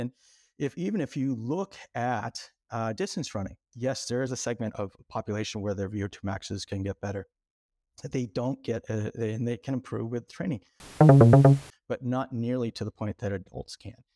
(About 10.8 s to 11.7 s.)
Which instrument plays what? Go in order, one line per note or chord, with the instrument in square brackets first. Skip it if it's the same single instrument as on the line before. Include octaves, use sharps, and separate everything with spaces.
[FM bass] D#3
C#3
A#2
C#3
C#3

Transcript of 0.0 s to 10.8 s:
And if even if you look at uh, distance running, yes, there is a segment of population where their VO2 maxes can get better. they don't get, uh, and they can improve with training,